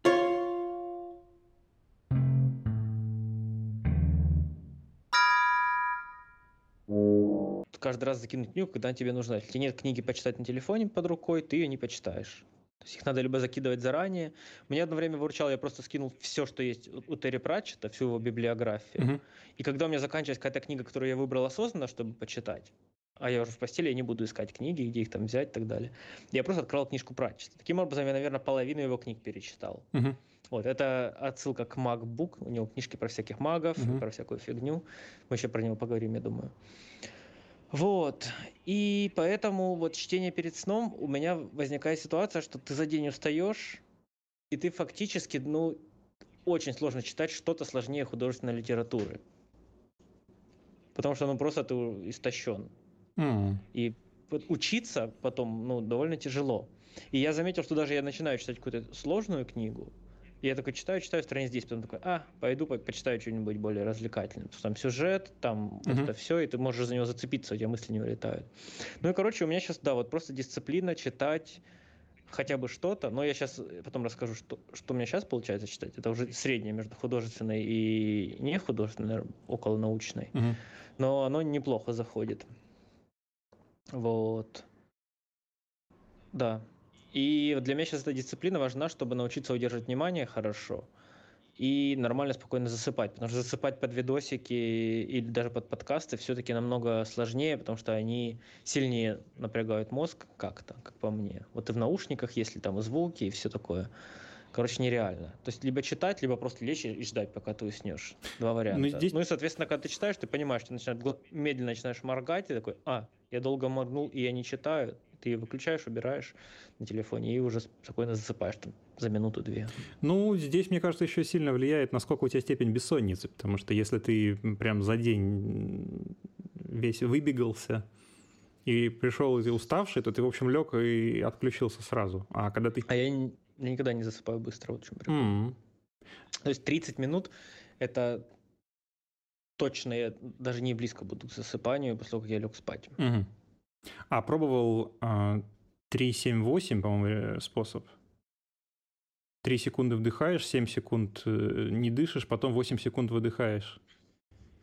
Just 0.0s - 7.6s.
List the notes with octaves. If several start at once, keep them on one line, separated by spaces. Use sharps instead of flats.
F4 C#5
C3 A3
A2
D#2 C#3 F3 A3
B5 D#6 F6 G#6 A#6 D7
G#2
G1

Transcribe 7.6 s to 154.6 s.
каждый раз закинуть книгу, когда тебе нужна. Если нет книги почитать на телефоне под рукой, ты ее не почитаешь. То есть их надо либо закидывать заранее. Мне одно время выручало, я просто скинул все, что есть у Терри Пратчета, всю его библиографию. Угу. И когда у меня заканчивается какая-то книга, которую я выбрал осознанно, чтобы почитать, а я уже в постели, я не буду искать книги, где их там взять и так далее. Я просто открыл книжку Пратчета. Таким образом, я, наверное, половину его книг перечитал. Угу. Вот, это отсылка к MacBook. У него книжки про всяких магов, угу. про всякую фигню. Мы еще про него поговорим, я думаю. Вот. И поэтому вот чтение перед сном у меня возникает ситуация, что ты за день устаешь, и ты фактически, ну, очень сложно читать что-то сложнее художественной литературы. Потому что, ну, просто ты истощен. Mm. И учиться потом, ну, довольно тяжело. И я заметил, что даже я начинаю читать какую-то сложную книгу, я такой читаю, читаю страниц 10, потом такой, а, пойду по почитаю что-нибудь более развлекательное. Потому что там сюжет, там uh-huh. это все, и ты можешь за него зацепиться, у тебя мысли не вылетают. Ну и, короче, у меня сейчас, да, вот просто дисциплина читать хотя бы что-то, но я сейчас потом расскажу, что, что у меня сейчас получается читать. Это уже среднее между художественной и не художественной, около научной. Uh-huh. Но оно неплохо заходит. Вот. Да. И для меня сейчас эта дисциплина важна, чтобы научиться удерживать внимание хорошо и нормально, спокойно засыпать. Потому что засыпать под видосики или даже под подкасты все-таки намного сложнее, потому что они сильнее напрягают мозг как-то, как по мне. Вот и в наушниках, если там и звуки, и все такое. Короче, нереально. То есть либо читать, либо просто лечь и ждать, пока ты уснешь. Два варианта. Ну, здесь... ну и, соответственно, когда ты читаешь, ты понимаешь, ты начинаешь, медленно начинаешь моргать, и такой, а, я долго моргнул, и я не читаю ты выключаешь, убираешь на телефоне и уже спокойно засыпаешь там за минуту-две. Ну, здесь, мне кажется, еще сильно влияет, насколько у тебя степень бессонницы, потому что если ты прям за день весь выбегался, и пришел и уставший, то ты, в общем, лег и отключился сразу. А когда ты... А я, я никогда не засыпаю быстро, вот в чем mm-hmm. То есть 30 минут– это точно я даже не близко буду к засыпанию после того, как я лег спать. Угу. А пробовал э, 3-7-8, по-моему, способ? 3 секунды вдыхаешь, 7 секунд э, не дышишь, потом 8 секунд выдыхаешь.